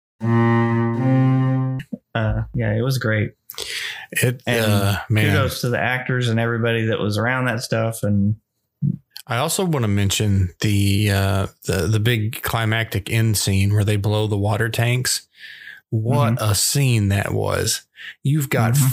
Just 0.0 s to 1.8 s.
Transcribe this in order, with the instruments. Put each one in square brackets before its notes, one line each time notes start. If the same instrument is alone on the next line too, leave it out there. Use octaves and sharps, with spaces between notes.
[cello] A#2
C3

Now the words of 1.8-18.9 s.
uh yeah it was great It and uh, man. kudos to the actors and everybody that was around that stuff and I also want to mention the uh, the the big climactic end scene where they blow the water tanks. what a scene that was. You've got Mhm.